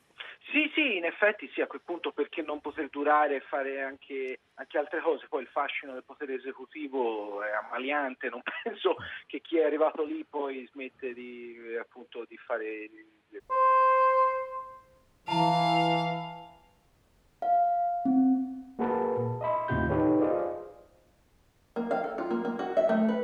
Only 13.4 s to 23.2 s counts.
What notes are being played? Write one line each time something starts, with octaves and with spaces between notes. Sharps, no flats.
C5
E3 F5 A5 A#5
F5
C4
A#3 F#4 G#4 A#4 B4 A5
A#2
D#5 E5 B5 C6
D#2 A2 C3 F4 G4 G6
D#4 G4 A4 B4 C#5
F4 G#4 C5 D5 D#5 F5
A#3
F5
A4
F4
A#3
A#3
F#4
E5
A3
B4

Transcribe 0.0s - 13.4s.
Sì, sì, in effetti sì, a quel punto perché non poter durare e fare anche, anche, altre cose, poi il fascino del potere esecutivo è ammaliante, non penso che chi è arrivato lì poi smette di, appunto, di fare